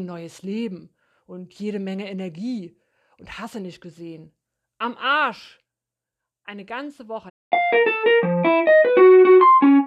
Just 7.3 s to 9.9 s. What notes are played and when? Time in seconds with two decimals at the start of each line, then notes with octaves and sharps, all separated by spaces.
7.53 F5
7.72 A#4
7.86 A4
8.06 A#4
8.23 F3
8.45 E4
8.67 D#5
8.85 B4
8.97 F#4
9.25 F#4
9.41 C6
9.62 C#4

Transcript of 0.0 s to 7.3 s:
neues Leben und jede Menge Energie und hasse nicht gesehen. Am Arsch! Eine ganze Woche